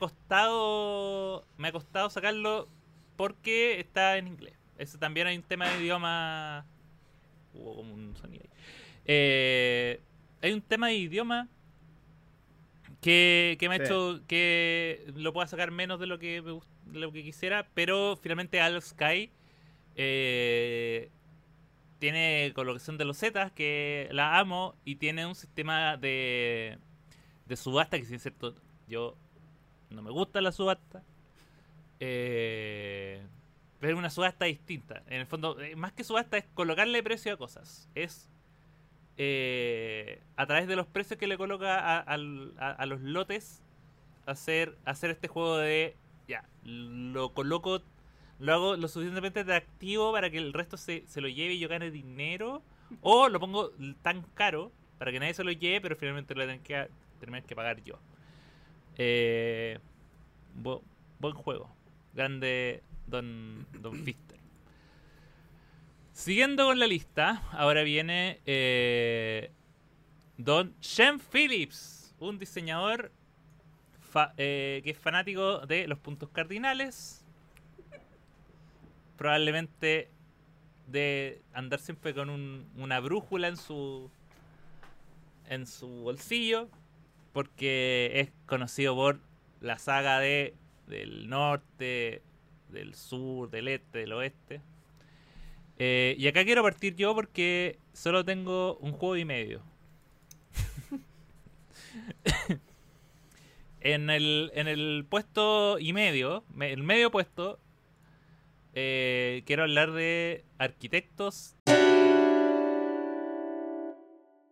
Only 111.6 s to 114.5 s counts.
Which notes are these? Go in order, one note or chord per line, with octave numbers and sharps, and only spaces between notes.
C#4 D4 E4 F#4 G4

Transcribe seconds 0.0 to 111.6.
costado me ha costado sacarlo porque está en inglés. Eso también hay un tema de idioma. Hubo como un sonido ahí. Eh, hay un tema de idioma que, que me ha hecho que lo pueda sacar menos de lo que de lo que quisiera, pero finalmente of Sky eh, tiene colocación de los Zetas, que la amo, y tiene un sistema de, de subasta, que si es cierto, yo no me gusta la subasta. Eh, pero es una subasta distinta. En el fondo, eh, más que subasta es colocarle precio a cosas. Es eh, a través de los precios que le coloca a, los lotes, hacer, hacer este juego de, ya, lo coloco, lo hago lo suficientemente atractivo para que el resto se, se lo lleve y yo gane dinero, o lo pongo tan caro para que nadie se lo lleve, pero finalmente lo tengo que tener que pagar yo. Eh, bu- buen juego. Grande Don, Don Fister. Siguiendo con la lista, ahora viene eh, Don Shem Phillips, un diseñador eh, que es fanático de los puntos cardinales. Probablemente de andar siempre con un- una brújula en su en su bolsillo porque es conocido por la saga de del norte, del sur, del este, del oeste. Eh, y acá quiero partir yo porque solo tengo un juego y medio. en, el, en el puesto y medio, me- el medio puesto, eh, quiero hablar de Arquitectos